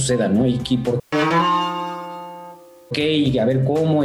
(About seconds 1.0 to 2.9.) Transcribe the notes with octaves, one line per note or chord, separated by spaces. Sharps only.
D3
D#3
E3
F3